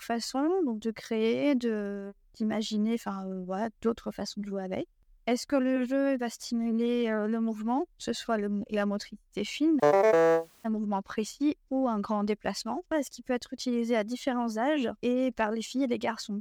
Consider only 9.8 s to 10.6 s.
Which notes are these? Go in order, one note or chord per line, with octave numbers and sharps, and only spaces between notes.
D3
G3
A3
E3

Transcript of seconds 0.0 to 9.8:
façons, donc de créer, de d'imaginer, enfin euh, voilà, d'autres façons de jouer avec. Est-ce que le jeu va stimuler euh, le mouvement, que ce soit la motricité fine,